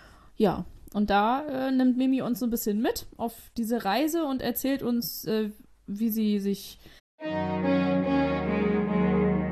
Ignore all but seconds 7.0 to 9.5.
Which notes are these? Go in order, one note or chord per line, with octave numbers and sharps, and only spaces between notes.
F#2 D#3 F#3 D#4
C#4
D#2 D#3 F#3 C#4
G#3
D#2 D#3 F#3 G#3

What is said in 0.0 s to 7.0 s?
Ja. Und da äh, nimmt Mimi uns so ein bisschen mit auf diese Reise und erzählt uns, äh, wie sie sich